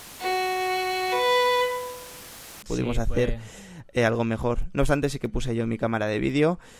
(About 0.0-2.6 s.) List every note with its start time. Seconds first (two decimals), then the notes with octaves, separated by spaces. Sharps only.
0.20 F#4
1.12 B4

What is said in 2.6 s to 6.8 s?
pudimos hacer eh, algo mejor. No obstante, sí que puse yo mi cámara de vídeo,